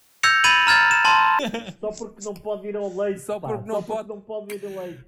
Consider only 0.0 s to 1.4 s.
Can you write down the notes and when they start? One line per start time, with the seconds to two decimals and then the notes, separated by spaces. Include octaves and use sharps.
0.23 E6 G6 G#6 A#6 C#7 F7
0.44 B5 G#6 A6 D#7 F7 F#7
0.67 A#5 F6 G#6 A6
0.91 E7
1.05 A5 C6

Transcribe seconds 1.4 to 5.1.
Só porque não pode ir ao leite. Só pá. porque não pode- não pode ir ao leite.